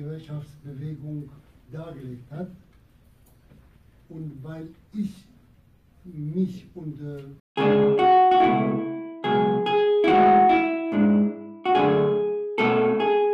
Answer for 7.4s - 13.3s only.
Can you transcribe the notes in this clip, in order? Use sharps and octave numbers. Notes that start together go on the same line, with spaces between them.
D2 C#3 G#3 B3 D4 G#4
F#4
F#4
C#2 B2 A3 E4
C#2 B2 F#3 G#4
G#4
E4
A2 E3 G#3 F#4
E4
G#2 G#3 D4
F#4
F#2 D3 A3 D4 G#4
B2 A3 C#4 A4
G#4